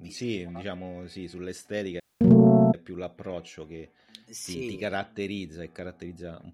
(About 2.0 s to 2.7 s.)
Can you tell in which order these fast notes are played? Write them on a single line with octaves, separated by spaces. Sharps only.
A#3 F#3 C3 A3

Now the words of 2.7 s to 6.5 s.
è più l'approccio che sì. ti, ti, caratterizza e caratterizza un